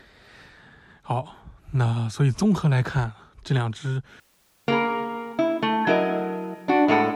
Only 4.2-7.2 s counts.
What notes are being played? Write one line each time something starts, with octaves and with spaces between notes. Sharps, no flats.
A#3 G#4 A#4
E4
A3
F#3 E4 A#4 D#5
D4 F#4
A2 G#3 A4 F#5